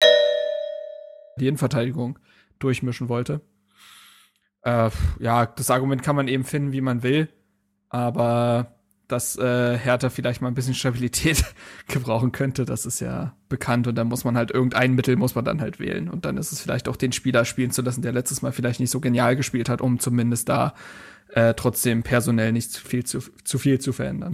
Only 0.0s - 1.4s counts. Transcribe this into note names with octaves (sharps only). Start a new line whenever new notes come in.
B4 D5 D#5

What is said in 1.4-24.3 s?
die Innenverteidigung durchmischen wollte. Äh, ja, das Argument kann man eben finden, wie man will, aber dass äh, Hertha vielleicht mal ein bisschen Stabilität gebrauchen könnte, das ist ja bekannt und dann muss man halt irgendein Mittel muss man dann halt wählen und dann ist es vielleicht auch den Spieler spielen zu lassen, der letztes Mal vielleicht nicht so genial gespielt hat, um zumindest da äh, trotzdem personell nicht zu viel zu, zu viel zu verändern.